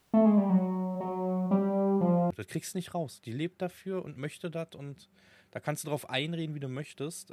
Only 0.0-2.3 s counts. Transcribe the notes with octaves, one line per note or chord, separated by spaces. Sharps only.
A3
G#3
G3
F#3
F#3
G3
F3